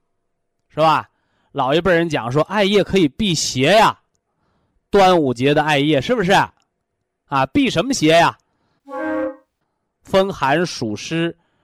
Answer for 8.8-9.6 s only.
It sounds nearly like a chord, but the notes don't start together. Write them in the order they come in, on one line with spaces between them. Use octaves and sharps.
C#4 C5 D#4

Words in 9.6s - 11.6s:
风寒暑湿、